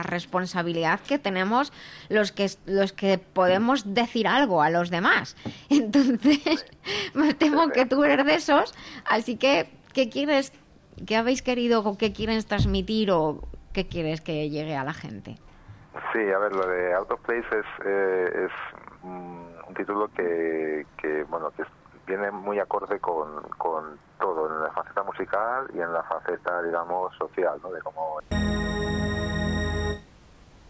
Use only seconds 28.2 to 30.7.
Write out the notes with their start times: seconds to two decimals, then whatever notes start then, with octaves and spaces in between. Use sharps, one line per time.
28.31 G#1 E2 G#3 A#6